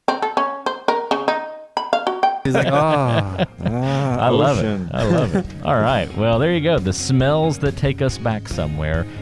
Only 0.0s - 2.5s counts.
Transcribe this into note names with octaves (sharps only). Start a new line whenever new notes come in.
C4
A4
C#4
C5
A#4
C#3
D#4
B5
F5
F#4
G5